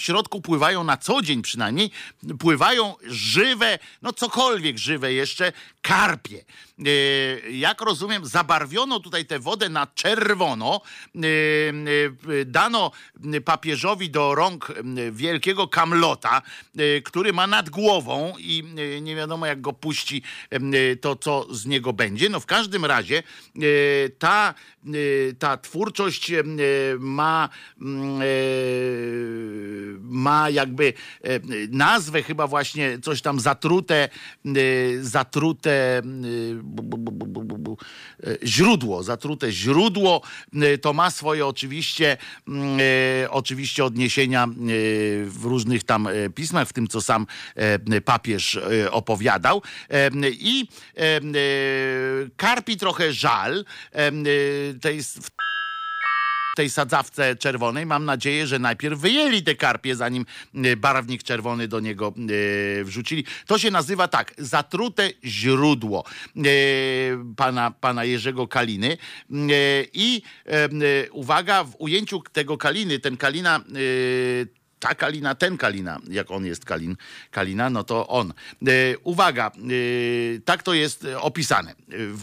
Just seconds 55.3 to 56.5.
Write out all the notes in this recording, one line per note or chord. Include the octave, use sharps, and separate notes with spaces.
E6 G6 G#6 F7 G7
D6 E6 A#6 C#7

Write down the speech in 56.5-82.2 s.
tej sadzawce czerwonej. Mam nadzieję, że najpierw wyjęli te karpie, zanim barwnik czerwony do niego wrzucili. To się nazywa tak, zatrute źródło pana, pana Jerzego Kaliny. E, I e, uwaga, w ujęciu tego Kaliny, ten Kalina e, ta Kalina, ten Kalina, jak on jest Kalin, Kalina, no to on. E, uwaga, e, tak to jest opisane. W